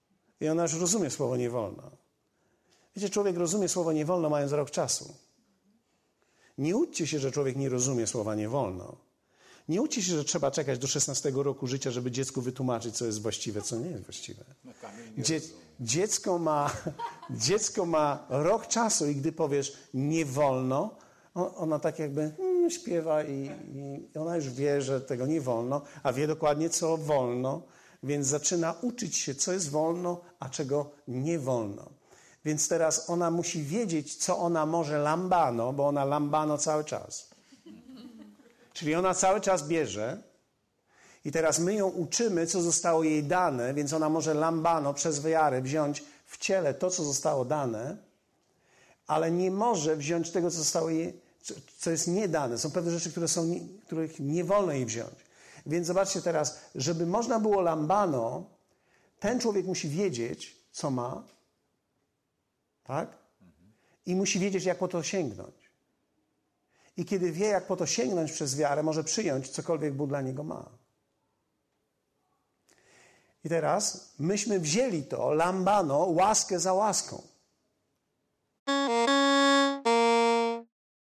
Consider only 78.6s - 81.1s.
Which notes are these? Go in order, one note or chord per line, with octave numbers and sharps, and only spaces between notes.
C#4
A#3
C#4
A#3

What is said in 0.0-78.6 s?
I ona już rozumie słowo nie wolno. Wiecie, człowiek rozumie słowo nie wolno mając rok czasu. Nie uczcie się, że człowiek nie rozumie słowa nie wolno. Nie uczcie się, że trzeba czekać do 16 roku życia, żeby dziecku wytłumaczyć, co jest właściwe, co nie jest właściwe. Dzie dziecko, ma, dziecko ma rok czasu i gdy powiesz nie wolno, ona tak jakby mm, śpiewa i, i ona już wie, że tego nie wolno, a wie dokładnie, co wolno, więc zaczyna uczyć się, co jest wolno, a czego nie wolno. Więc teraz ona musi wiedzieć, co ona może lambano, bo ona lambano cały czas. Czyli ona cały czas bierze i teraz my ją uczymy, co zostało jej dane, więc ona może lambano przez wiarę wziąć w ciele to, co zostało dane, ale nie może wziąć tego, co zostało jej, co jest niedane. Są pewne rzeczy, które są, których nie wolno jej wziąć. Więc zobaczcie teraz, żeby można było lambano, ten człowiek musi wiedzieć, co ma, tak? I musi wiedzieć, jak po to sięgnąć. I kiedy wie, jak po to sięgnąć przez wiarę, może przyjąć cokolwiek Bóg dla niego ma. I teraz myśmy wzięli to, lambano, łaskę za łaską.